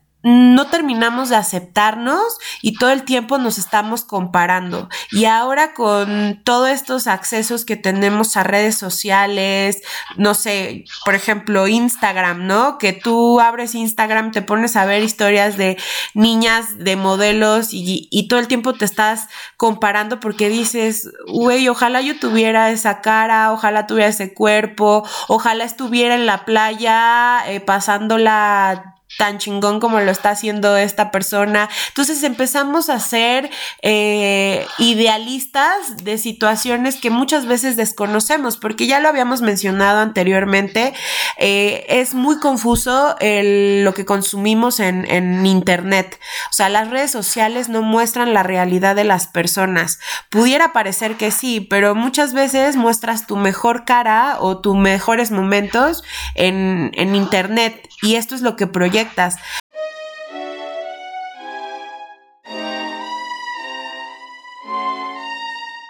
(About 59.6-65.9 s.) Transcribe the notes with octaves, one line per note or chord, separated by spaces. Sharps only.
D#5
D4 F#4 A4 E5
F#5
C4 E4 G4 G#5
A3 C4 D#4 G4 A#5
B5
C4 E4 G4 A#5
B5
A3 C#4 F#4 A4 C6
A#5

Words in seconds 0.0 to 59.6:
no terminamos de aceptarnos y todo el tiempo nos estamos comparando. Y ahora con todos estos accesos que tenemos a redes sociales, no sé, por ejemplo, Instagram, ¿no? Que tú abres Instagram, te pones a ver historias de niñas, de modelos y, y todo el tiempo te estás comparando porque dices, güey, ojalá yo tuviera esa cara, ojalá tuviera ese cuerpo, ojalá estuviera en la playa eh, pasándola tan chingón como lo está haciendo esta persona. Entonces empezamos a ser eh, idealistas de situaciones que muchas veces desconocemos, porque ya lo habíamos mencionado anteriormente, eh, es muy confuso lo que consumimos en, en Internet. O sea, las redes sociales no muestran la realidad de las personas. Pudiera parecer que sí, pero muchas veces muestras tu mejor cara o tus mejores momentos en, en Internet y esto es lo que proyectas,